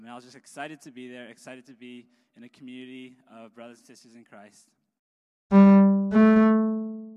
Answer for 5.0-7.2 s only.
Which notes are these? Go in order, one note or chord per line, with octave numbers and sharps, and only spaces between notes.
G3
A3